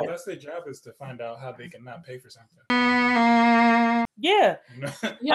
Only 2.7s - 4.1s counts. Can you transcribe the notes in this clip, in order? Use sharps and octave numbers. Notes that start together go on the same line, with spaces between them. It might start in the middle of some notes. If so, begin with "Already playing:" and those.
Already playing: B3
A#3